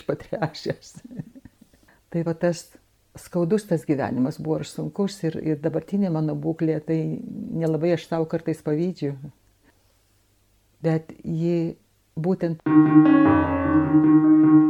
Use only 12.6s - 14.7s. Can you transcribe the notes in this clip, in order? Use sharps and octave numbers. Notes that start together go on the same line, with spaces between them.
D#3
D#3
C#4
F2
C#4
D#3
D#3
D#3
D#4
D#3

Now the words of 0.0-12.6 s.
patrešęs. tai va tas skaudus tas gyvenimas buvo ir sunkus ir, ir dabartinė mano būklė, tai nelabai aš tau kartais pavydžiu. Bet ji būtent